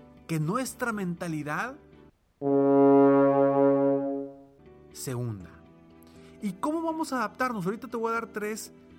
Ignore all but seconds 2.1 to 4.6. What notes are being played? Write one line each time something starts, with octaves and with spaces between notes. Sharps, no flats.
C#3